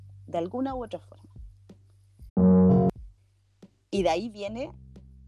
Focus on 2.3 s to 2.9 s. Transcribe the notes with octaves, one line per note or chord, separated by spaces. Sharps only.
F#2
C#3 F#3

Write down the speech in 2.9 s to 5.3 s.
Y de ahí viene